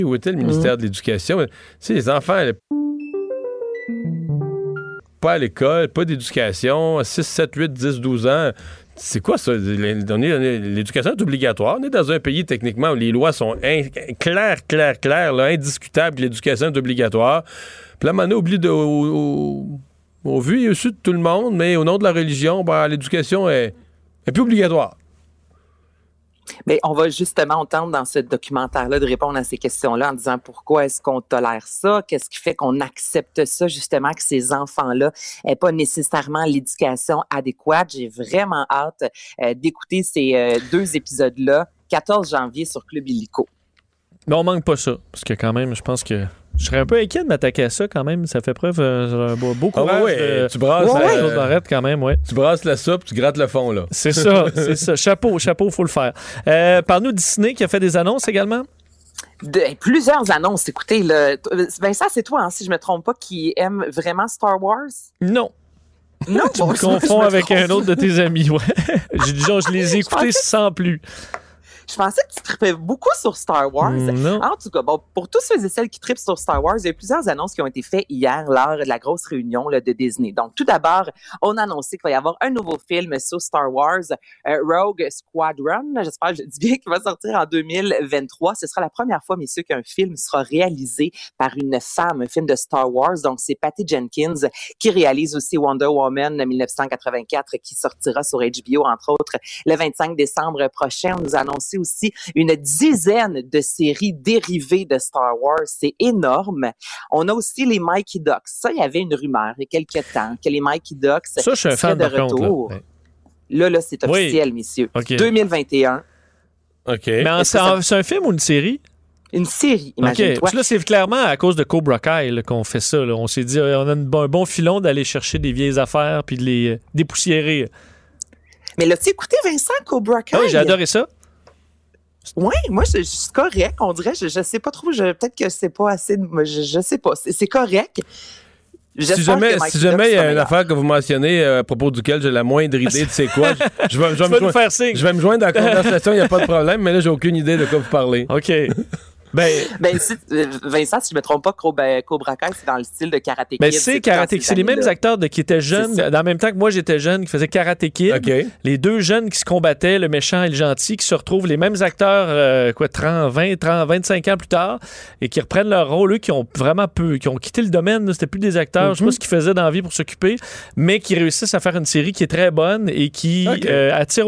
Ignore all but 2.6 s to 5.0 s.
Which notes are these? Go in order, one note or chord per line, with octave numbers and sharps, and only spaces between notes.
D4
E7
G4
C5
B4
A#4
B6
A#3
E3
D3
G4
F6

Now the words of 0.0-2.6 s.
Où était le ministère de l'Éducation? Tu sais, les enfants